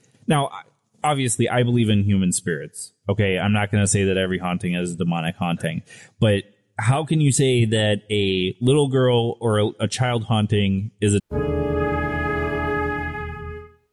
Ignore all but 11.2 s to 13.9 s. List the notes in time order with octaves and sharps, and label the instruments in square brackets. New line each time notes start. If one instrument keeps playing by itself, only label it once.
[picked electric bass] E1 D#2 D3 [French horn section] D4 E4 [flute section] G#4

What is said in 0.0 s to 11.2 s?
now, obviously, I believe in human spirits. Okay, I'm not going to say that every haunting is a demonic haunting, but how can you say that a little girl or a, a child haunting is a